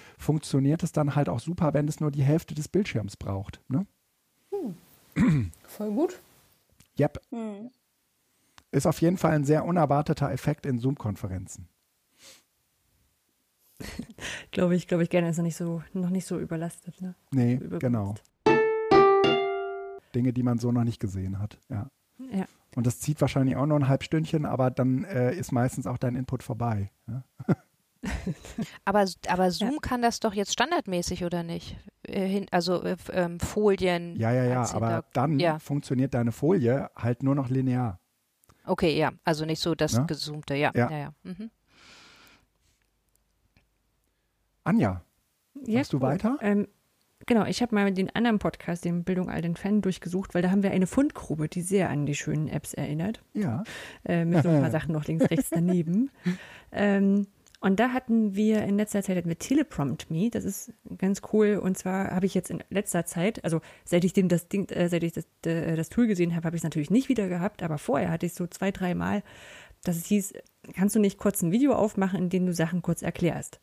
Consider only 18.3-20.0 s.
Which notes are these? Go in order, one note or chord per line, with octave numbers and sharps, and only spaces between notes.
A4
G4
F5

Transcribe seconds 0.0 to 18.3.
funktioniert es dann halt auch super, wenn es nur die Hälfte des Bildschirms braucht. Ne? Hm. Voll gut. Yep. Hm. Ist auf jeden Fall ein sehr unerwarteter Effekt in Zoom-Konferenzen. glaube ich, glaube ich gerne ist noch nicht so, noch nicht so überlastet. Ne? Nee, genau.